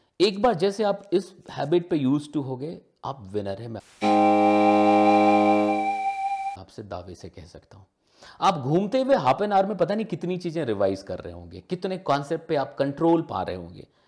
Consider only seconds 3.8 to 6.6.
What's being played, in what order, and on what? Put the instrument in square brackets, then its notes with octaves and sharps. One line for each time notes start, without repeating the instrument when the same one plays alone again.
[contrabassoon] G#2 [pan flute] G5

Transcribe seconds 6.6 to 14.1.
आपसे दावे से कह सकता हूँ। आप घूमते हुए हाफ़ एन आवर में पता नहीं कितनी चीज़ें रिवाइज कर रहे होंगे, कितने कॉन्सेप्ट पे आप कंट्रोल पा रहे होंगे।